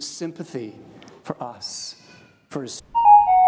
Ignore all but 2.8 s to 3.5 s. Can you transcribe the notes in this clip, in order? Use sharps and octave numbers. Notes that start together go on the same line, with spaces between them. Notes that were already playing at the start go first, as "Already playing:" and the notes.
A#5
G#5
F#5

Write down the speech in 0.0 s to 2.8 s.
sympathy for us, for his